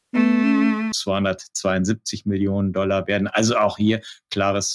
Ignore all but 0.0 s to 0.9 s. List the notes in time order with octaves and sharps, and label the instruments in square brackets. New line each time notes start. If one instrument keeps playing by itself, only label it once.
[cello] A3 [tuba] B3
[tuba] C#4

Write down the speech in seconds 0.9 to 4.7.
272 Millionen Dollar werden. Also auch hier klares